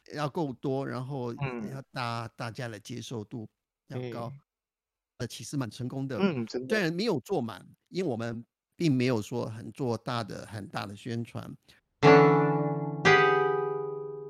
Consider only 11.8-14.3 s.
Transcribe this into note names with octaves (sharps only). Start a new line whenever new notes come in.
D3 E3 C#4 D4
G4 G#4 B4 F#5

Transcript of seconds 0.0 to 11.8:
要够多，然后要大大家的接受度要高。呃，其实蛮成功的，嗯，虽然没有做满，因为我们。并没有说很做大的很大的宣传，